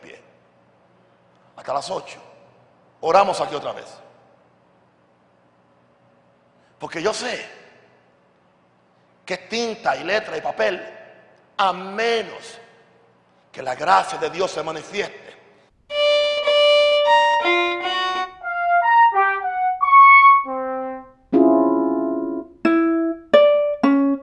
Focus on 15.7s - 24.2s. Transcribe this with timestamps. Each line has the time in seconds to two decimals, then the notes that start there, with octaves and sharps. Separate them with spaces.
15.92 D5
16.44 D5
17.07 A#5
17.42 F4
17.82 F#4
18.43 F5
18.82 A#5
19.14 G4
19.43 F#5
19.82 C#6
20.47 C4
21.33 C4 C#4 E4 F4 G#4
22.65 E4
23.33 D5
23.83 C#4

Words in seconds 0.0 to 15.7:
pie. Hasta las 8. Oramos aquí otra vez. Porque yo sé que tinta y letra y papel a menos que la gracia de Dios se manifieste